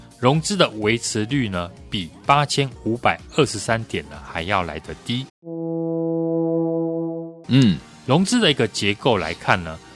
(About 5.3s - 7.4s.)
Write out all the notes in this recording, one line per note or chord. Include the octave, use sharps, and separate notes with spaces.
E3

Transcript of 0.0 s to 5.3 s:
融资的维持率呢比八千五百二十三点呢还要来得低。